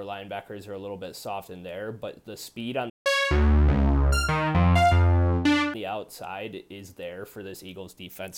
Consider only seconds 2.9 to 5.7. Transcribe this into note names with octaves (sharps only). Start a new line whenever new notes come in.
C#5
D2
C#2
F6
D#3
F2
F5
F2
D4